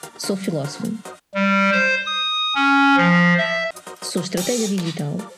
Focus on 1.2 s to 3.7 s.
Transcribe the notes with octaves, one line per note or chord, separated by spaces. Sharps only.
G3
C5
D#6
C#4
F3
E5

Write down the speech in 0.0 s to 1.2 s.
sou filósofa,